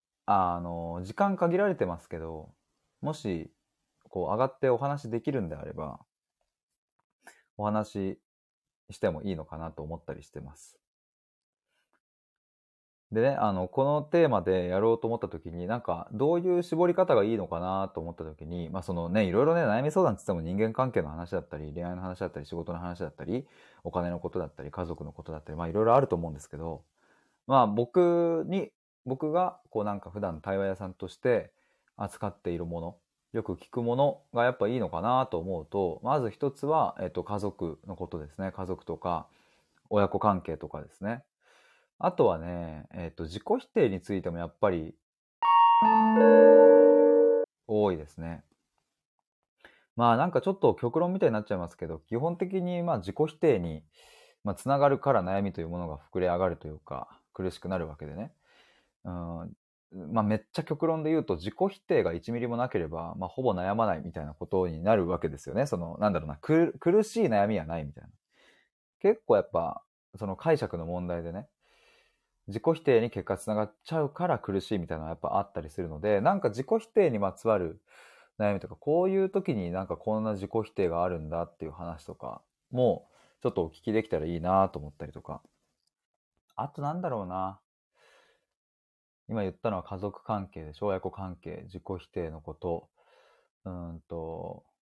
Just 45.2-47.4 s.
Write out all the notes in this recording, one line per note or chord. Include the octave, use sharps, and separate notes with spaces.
A#5 C#6
A3 A5
B3 D4 A#4 B4 C#5